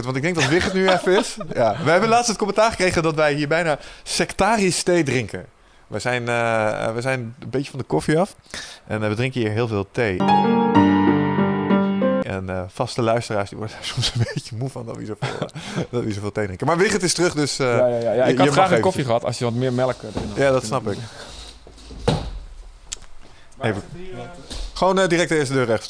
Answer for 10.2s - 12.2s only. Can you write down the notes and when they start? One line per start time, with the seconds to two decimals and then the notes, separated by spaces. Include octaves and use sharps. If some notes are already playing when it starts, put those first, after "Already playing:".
Already playing: D3 G3 G5 A#5
10.28 G#5
10.44 A#3
10.75 G2 A#5
11.07 D3
11.38 G3
11.70 G3
12.02 C4